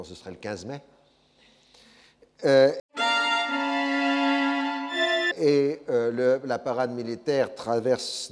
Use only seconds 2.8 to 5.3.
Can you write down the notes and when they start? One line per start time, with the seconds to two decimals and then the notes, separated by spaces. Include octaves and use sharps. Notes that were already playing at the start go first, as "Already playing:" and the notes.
2.97 D4 F5 A#5
3.49 C#4 F5 A5 B5
4.92 F4 E5 A6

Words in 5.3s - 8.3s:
et euh, la parade militaire traverse